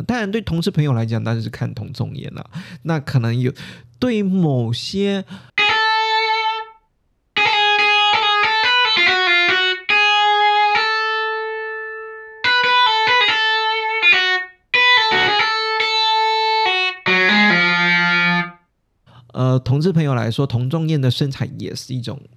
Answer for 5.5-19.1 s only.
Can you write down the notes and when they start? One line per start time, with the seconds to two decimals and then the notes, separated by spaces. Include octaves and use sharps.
5.59 G#4
5.69 A4
7.38 G#4
7.45 A4
7.53 G#4
7.79 G#4
8.13 A4
8.22 G#4
8.43 A4
8.63 B4
8.85 A4
8.97 F4
9.06 F#4
9.27 F4
9.48 F#4
9.90 G#4
10.75 A4
12.44 B4
12.64 B4
12.86 A4
13.07 B4
13.21 G#4
13.28 A4
14.02 F4
14.12 F#4
14.75 B4
14.97 A4
15.12 F#4
15.26 G#4
15.39 A4
15.80 A4
16.66 F#4
17.07 F#3
17.29 G#3
17.50 F3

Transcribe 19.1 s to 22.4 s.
呃同志朋友来说，童仲彦的身材也是一种。